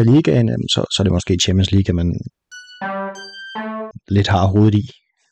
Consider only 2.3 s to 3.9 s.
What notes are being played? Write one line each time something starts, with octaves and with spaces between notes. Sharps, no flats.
F#6
G3
G6
A3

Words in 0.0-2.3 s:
i ligaen, så, så er det måske Champions League, at man